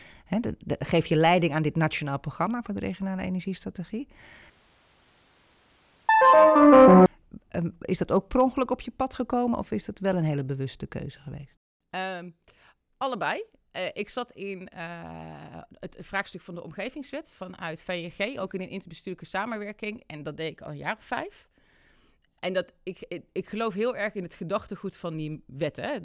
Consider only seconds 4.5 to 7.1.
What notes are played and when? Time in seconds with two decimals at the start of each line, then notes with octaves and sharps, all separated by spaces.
6.09 A5
6.21 C5
6.33 D#4
6.55 D4
6.72 C4
6.87 F#3